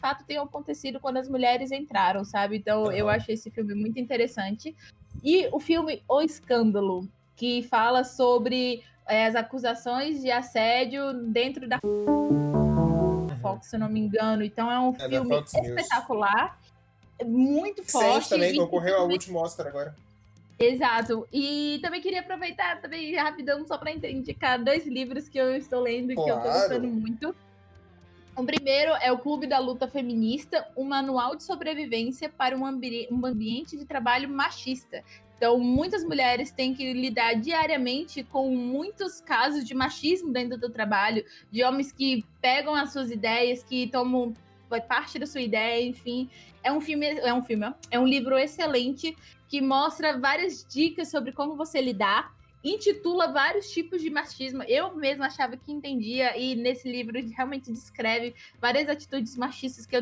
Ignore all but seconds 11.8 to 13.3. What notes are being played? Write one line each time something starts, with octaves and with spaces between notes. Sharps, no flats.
G#3
D4
D3
D2
E3
F#4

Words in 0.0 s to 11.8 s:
fato, tenham acontecido quando as mulheres entraram, sabe? Então, uhum. eu achei esse filme muito interessante. E o filme O Escândalo, que fala sobre é, as acusações de assédio dentro da